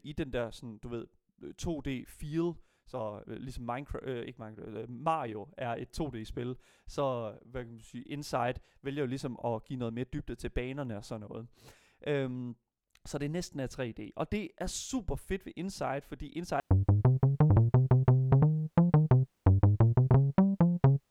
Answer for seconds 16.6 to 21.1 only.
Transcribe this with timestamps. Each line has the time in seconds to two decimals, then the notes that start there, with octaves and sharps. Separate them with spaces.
16.71 G2
16.89 G#2
17.05 C3
17.23 C#3
17.40 D#3
17.50 G#2
17.56 A#2
17.74 C3
17.91 C3
18.08 C3
18.32 C#3
18.42 D#3
18.77 F3
18.94 D#3
19.11 C3
19.46 G2
19.63 G#2
19.80 A#2
19.97 C3
20.11 C3
20.14 C#3
20.38 G3
20.60 F3
20.84 C#3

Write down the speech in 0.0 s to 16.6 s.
i den der sådan, du ved, øh, 2D feel, så øh, ligesom Minecraft, øh, ikke Minecraft, øh, Mario er et 2D-spil, så hvad kan man sige, Inside vælger jo ligesom at give noget mere dybde til banerne og sådan noget. Øhm, så det næsten er 3D. Og det er super fedt ved Inside, fordi Inside